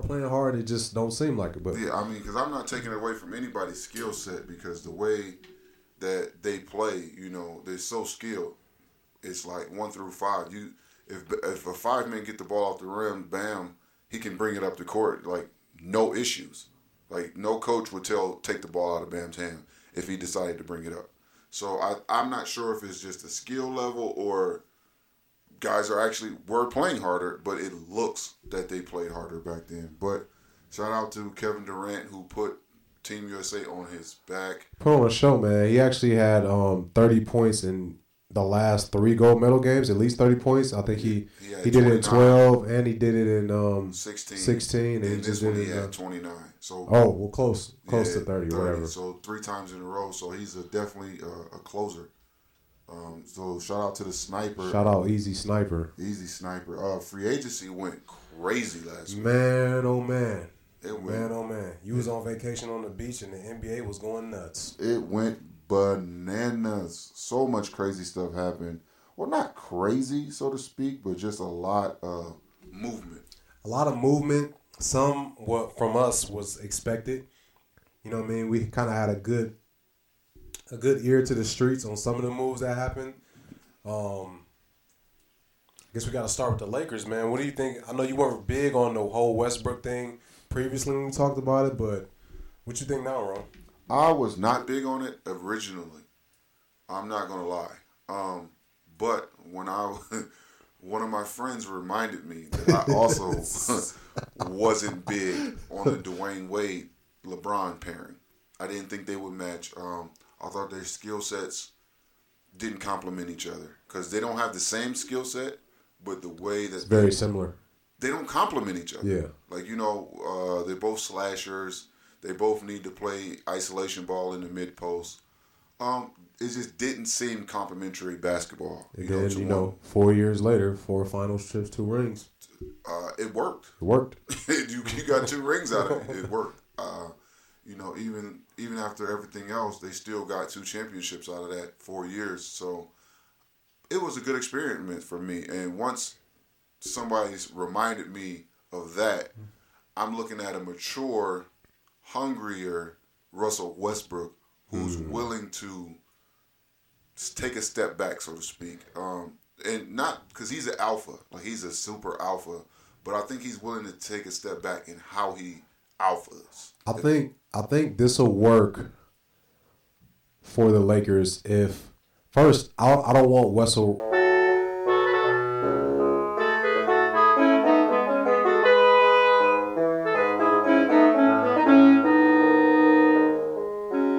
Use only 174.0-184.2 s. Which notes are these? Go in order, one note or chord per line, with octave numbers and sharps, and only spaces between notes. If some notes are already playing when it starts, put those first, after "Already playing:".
Already playing: A2
F#3 F#4 A4
F#3
B2 F#4 A4
B4
F#4 A4
B2
C#2
G#3
A3 F#4 A4
G#4 B4
A2
F#4 A4
A3 E4 G#4
C#4 E4
A3
B3 D#4
G#3 B3
C#4
G#3 B3
F#4 A4
G#3 G#4 B4
G#3
G#2
E3
A4
G#2 G#4 B4
E4 G#4
G#2
C#4 E4
A3 B3 D#4
C#4
A2
B3
D#4
A2 C#4
A2 B3 D#4
D#2
D#2
G#3
G#3
F#3 C#4